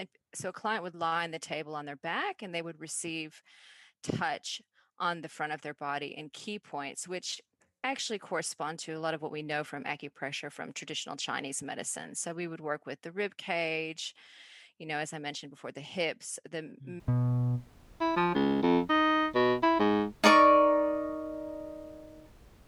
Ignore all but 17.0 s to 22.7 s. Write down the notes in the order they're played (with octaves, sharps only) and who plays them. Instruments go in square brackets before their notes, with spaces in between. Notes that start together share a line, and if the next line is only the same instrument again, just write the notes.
[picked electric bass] B2
[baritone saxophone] E4
F3
C#2
F2
D#4
B2
E4
G#2
[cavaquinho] D#4 A#4 D5 C#6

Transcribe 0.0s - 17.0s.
so a client would lie on the table on their back and they would receive touch on the front of their body in key points, which actually correspond to a lot of what we know from acupressure from traditional Chinese medicine. So we would work with the rib cage, you know, as I mentioned before, the hips, the mm-hmm.